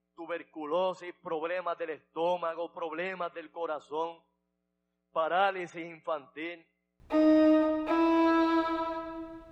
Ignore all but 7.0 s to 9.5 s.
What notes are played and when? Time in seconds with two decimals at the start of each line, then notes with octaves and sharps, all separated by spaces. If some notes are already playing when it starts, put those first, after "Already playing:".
7.11 D#4
7.87 E4